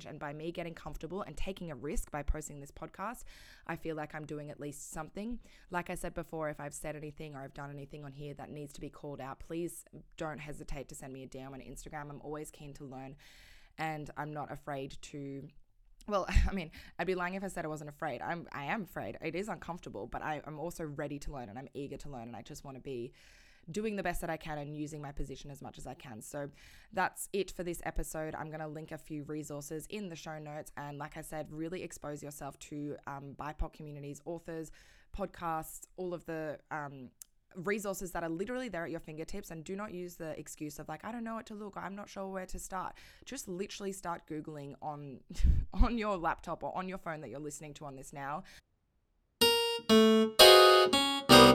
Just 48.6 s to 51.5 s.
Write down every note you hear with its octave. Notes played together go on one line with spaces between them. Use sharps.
A#4
A3
F4 F#4 G#4 B4 C5 D#5
C#4
C2 G3 B3 A#4 C5 D#6